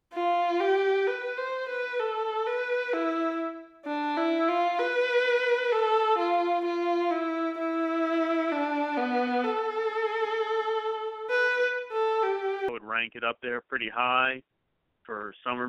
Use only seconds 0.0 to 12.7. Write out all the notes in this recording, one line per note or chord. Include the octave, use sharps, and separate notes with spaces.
F4
G4
B4
C5
B4
A4
B4
E4
D4
E4
F4
B4
A4
F4
F4
E4
E4
D4
B3
A4
B4
A4
G4